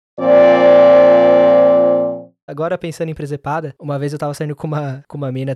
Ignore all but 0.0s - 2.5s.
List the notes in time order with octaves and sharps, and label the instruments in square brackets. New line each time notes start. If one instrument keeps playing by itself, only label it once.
[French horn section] A#2 F3 C4 D5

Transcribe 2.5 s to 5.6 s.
agora pensando em presepada, uma vez eu tava saindo com uma, com uma mina